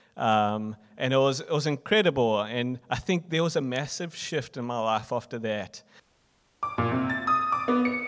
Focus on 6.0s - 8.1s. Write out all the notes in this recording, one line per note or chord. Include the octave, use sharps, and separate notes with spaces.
D6
A#2
C3
A6
D#6
D6
B3
C#7